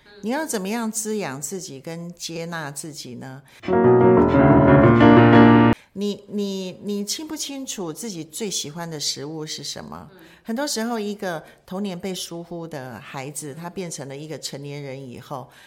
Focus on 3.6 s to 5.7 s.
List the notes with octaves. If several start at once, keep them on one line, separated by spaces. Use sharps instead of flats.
F#3 A#3
B2
F#3 A#3
E1
C#3
D2
E1
D2 C#3
A#2
A#3 D4
A#2
A#3 D4